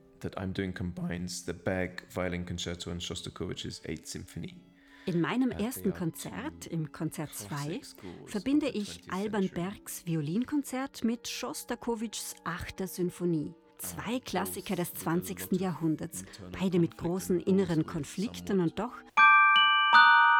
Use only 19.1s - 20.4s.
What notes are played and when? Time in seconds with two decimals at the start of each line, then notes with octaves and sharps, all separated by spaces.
19.17 A5 D6 G6 D7
19.56 F#7
19.93 A#5 D#6 F#6